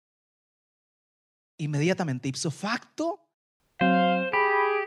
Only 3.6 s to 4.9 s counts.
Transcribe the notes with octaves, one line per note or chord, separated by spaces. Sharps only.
F#3 C4 C5 F5
G4 G#4 B5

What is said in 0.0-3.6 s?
Inmediatamente, ipso facto,